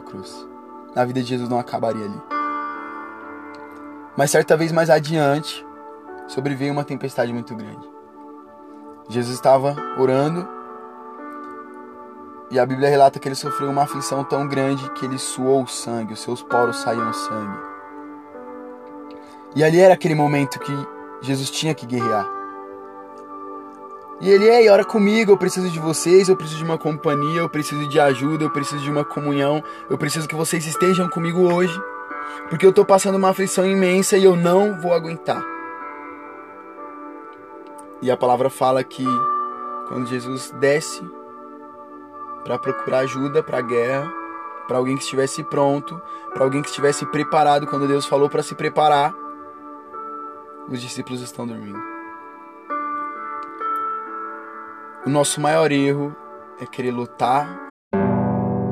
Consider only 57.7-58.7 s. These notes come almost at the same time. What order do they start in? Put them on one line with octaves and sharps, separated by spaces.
G2 E2 B2